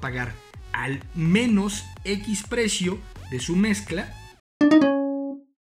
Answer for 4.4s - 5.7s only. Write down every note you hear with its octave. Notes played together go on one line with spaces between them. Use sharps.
D4
D#4
C#4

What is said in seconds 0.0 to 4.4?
pagar al menos X precio de su mezcla,